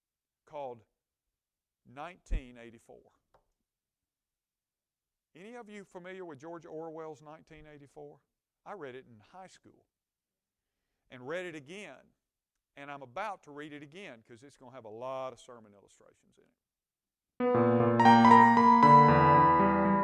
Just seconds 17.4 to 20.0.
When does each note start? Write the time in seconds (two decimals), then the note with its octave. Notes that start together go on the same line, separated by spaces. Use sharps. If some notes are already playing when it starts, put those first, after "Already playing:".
Already playing: B3
17.54 A#2
17.80 A#2
18.00 A#5
18.05 A#3 G5
18.25 B5
18.31 A#3 A#5
18.57 A#3 B5
18.83 D3 B5
19.08 E2
19.34 E2
19.59 G3
19.85 G3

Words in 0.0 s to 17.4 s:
called 1984. Any of you familiar with George Orwell's 1984? I read it in high school and read it again. And I'm about to read it again because it's going to have a lot of sermon illustrations in it.